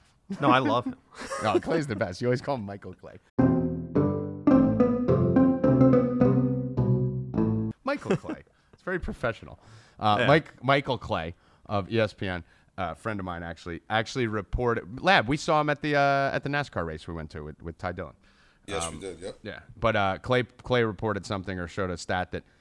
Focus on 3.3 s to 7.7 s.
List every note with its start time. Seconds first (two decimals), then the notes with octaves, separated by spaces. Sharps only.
3.39 E1 E2 B2 C4
3.95 G1 G2 D3
4.47 D4
4.51 A1 A2 C4
4.80 B3
5.08 G1 F2 C3
5.36 C4
5.64 D2 C3 C4
5.81 C4
5.93 B3
6.20 C2 C3 B3
6.77 C2 B2
7.34 A1 A2